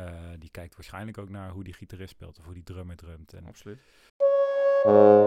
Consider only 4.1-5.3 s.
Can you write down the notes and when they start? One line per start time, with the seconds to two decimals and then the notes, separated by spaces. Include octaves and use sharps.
4.21 C#5
4.86 G#2